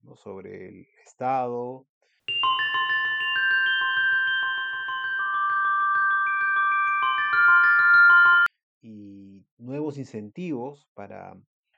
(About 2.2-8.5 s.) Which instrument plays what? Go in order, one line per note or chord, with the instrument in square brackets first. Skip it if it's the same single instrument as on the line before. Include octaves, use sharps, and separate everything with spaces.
[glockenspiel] F7
C6
A6
C6
A6
C6
F7
G6
G6
G7
C6
G6
G6
G7
C6
C6
C6
C6
G6
D6
D6
G6
D6
D6
G6
D6
D7
G6
D6
D7
D7
C6
A6
F6
C6
A6
F6
F6
C6
C6